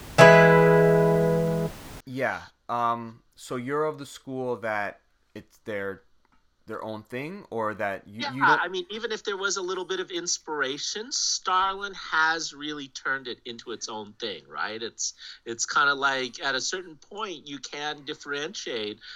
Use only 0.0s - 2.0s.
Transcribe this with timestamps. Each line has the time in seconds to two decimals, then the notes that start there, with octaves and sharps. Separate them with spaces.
0.18 E3 G#3 E4 B4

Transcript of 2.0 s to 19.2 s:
Yeah. Um. So you're of the school that it's their their own thing or that you, yeah, you don't... I mean, even if there was a little bit of inspiration, Starlin has really turned it into its own thing, right? It's it's kind of like at a certain point you can differentiate